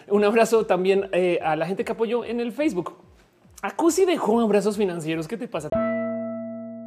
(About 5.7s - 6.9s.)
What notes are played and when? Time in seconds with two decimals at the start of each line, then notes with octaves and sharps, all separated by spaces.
5.72 A#3 E5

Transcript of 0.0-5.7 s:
Un abrazo también eh, a la gente que apoyó en el Facebook. Acusi dejó abrazos financieros. ¿Qué te pasa?